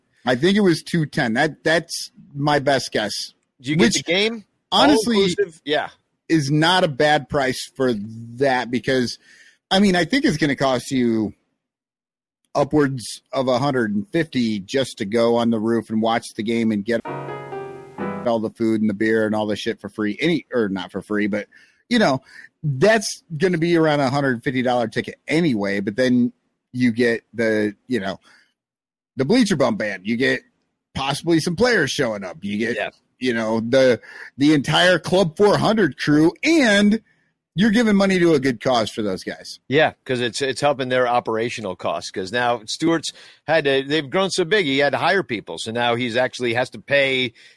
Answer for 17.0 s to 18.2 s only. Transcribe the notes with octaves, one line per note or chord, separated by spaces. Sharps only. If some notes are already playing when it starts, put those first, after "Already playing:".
C#3 F#3 B3 D#4 A#4
G#4
G4
G2 E3 G#3 B3 E4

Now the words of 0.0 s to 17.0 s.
I think it was two ten. That that's my best guess. Do you get Which- the game? Honestly, yeah. is not a bad price for that because I mean I think it's going to cost you upwards of 150 just to go on the roof and watch the game and get